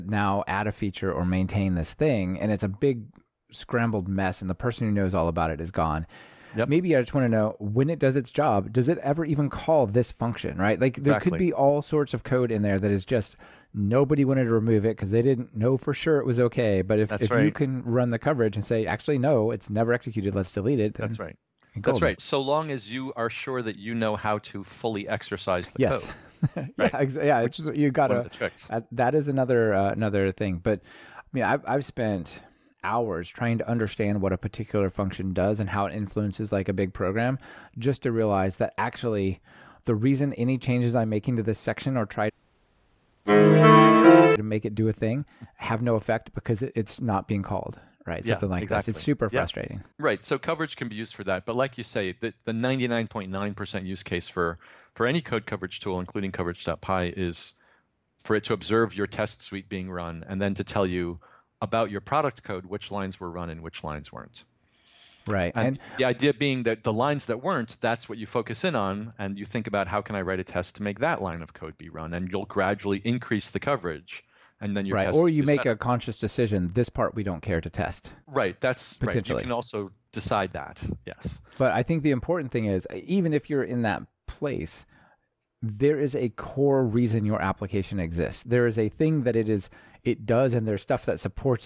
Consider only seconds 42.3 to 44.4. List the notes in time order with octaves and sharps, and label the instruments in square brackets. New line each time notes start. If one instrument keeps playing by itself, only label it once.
[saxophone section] G#2 [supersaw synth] D#3 E4
[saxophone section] A3
[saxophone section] D#3 F3 E4 [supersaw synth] A4 E6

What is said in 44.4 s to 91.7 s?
to make it do a thing have no effect because it's not being called. Right, yeah, something like exactly. this. It's super Yeah. frustrating. Right. So coverage can be used for that. But like you say, the, the 99.9% use case for, for any code coverage tool, including coverage.py, is for it to observe your test suite being run and then to tell you about your product code, which lines were run and which lines weren't. Right, And, and the idea being that the lines that weren't, that's what you focus in on, and you think about how can I write a test to make that line of code be run, and you'll gradually increase the coverage, and then your right, test or you make better. a conscious decision. This part we don't care to test. right. That's right. Potentially. You can also decide that. Yes. But I think the important thing is, even if you're in that place, there is a core reason your application exists. There is a thing that it is it does, and there's stuff that supports